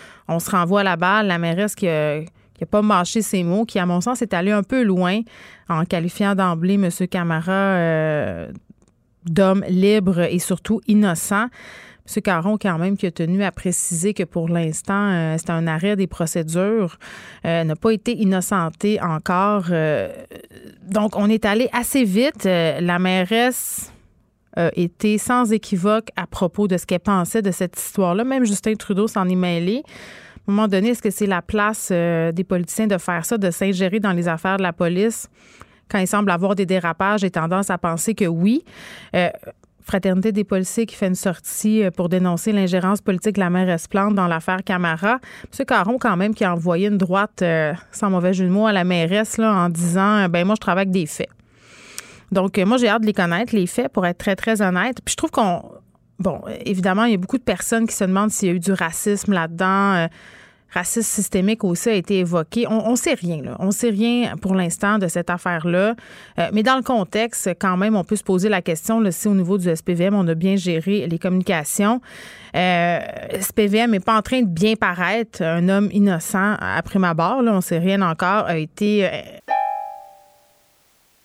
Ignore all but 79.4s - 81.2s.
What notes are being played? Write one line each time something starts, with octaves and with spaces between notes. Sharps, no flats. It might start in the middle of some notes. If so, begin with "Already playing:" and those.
D5 E5 G5 G#5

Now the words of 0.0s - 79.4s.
On se renvoie à la balle. La mairesse qui a qui n'a pas mâché ses mots, qui, à mon sens, est allé un peu loin en qualifiant d'emblée M. Camara euh, d'homme libre et surtout innocent. M. Caron, quand même, qui a tenu à préciser que pour l'instant, euh, c'est un arrêt des procédures, euh, n'a pas été innocenté encore. Donc, on est allé assez vite. la mairesse été sans équivoque à propos de ce qu'elle pensait de cette histoire-là. Même Justin Trudeau s'en est mêlé. Un moment donné, est-ce que c'est la place euh, des politiciens de faire ça, de s'ingérer dans les affaires de la police quand il semble avoir des dérapages? J'ai tendance à penser que oui? Euh, Fraternité des policiers qui fait une sortie euh, pour dénoncer l'ingérence politique de la mairesse Plante dans l'affaire Camara. M. Caron, quand même, qui a envoyé une droite, euh, sans mauvais jeu de mots, à la mairesse là, en disant ben moi, je travaille avec des faits. Donc, moi, j'ai hâte de les connaître, les faits, pour être très, très honnête. Puis je trouve qu'on Bon, évidemment, il y a beaucoup de personnes qui se demandent s'il y a eu du racisme là-dedans. Euh, racisme systémique aussi a été évoqué. On ne sait rien, là. On sait rien pour l'instant de cette affaire-là. Euh, mais dans le contexte, quand même, on peut se poser la question là, si au niveau du SPVM, on a bien géré les communications. Euh, SPVM n'est pas en train de bien paraître. Un homme innocent, après ma barre, là, on sait rien encore, a été euh,